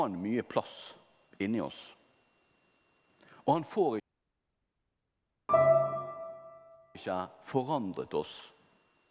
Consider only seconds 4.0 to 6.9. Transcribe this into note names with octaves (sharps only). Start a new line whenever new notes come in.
E5 D6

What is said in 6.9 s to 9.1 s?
ikke forandret oss